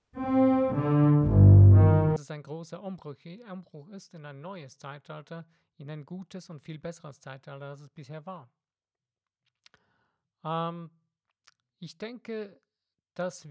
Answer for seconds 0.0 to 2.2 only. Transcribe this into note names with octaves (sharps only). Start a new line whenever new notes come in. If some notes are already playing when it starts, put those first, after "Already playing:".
C4
D3
G1
D#3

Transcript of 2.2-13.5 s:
es ein großer Umbruch, Umbruch ist in ein neues Zeitalter, in ein gutes und viel besseres Zeitalter, als es bisher war. Ähm, ich denke, dass